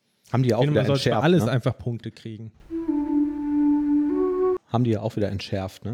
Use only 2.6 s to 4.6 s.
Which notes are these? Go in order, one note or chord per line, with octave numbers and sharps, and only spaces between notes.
E4
D4
E4
D4
F#4